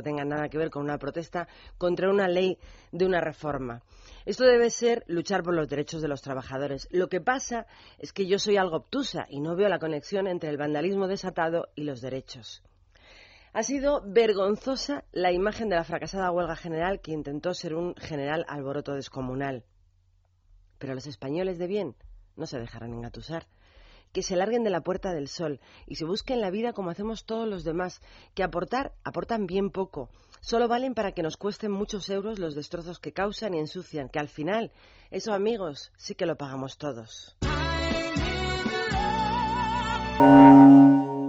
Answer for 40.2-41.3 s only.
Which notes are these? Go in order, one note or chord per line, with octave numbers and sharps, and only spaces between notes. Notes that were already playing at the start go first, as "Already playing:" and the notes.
Already playing: C#3 B4 D5 G5 A#5